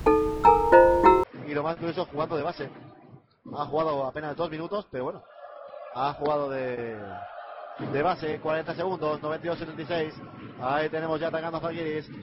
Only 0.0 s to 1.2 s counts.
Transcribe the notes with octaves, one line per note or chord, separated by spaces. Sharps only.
D#4 A4 A5
A4 A#4 G#5 A#5 E6
F4 C5 D#5 A#5
E4 F#4 G#4 F#5 A#5 E6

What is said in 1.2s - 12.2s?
Y lo más curioso, jugando de base. Ha jugado apenas 2 minutos, pero bueno. Ha jugado de, de base, 40 segundos, 92-76. Ahí tenemos ya atacando a.